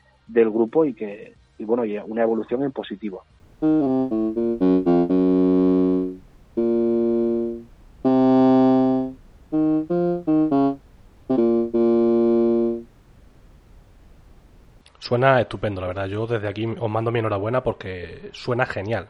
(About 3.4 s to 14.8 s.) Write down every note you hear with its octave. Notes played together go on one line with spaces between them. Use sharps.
D#3
C#3
C3
A2
A#2
F#2
F2
F#2
A#2
C3
D#3
F3
D#3
C#3
C3
A#2
A#2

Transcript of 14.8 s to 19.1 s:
Suena estupendo, la verdad. Yo desde aquí os mando mi enhorabuena porque suena genial.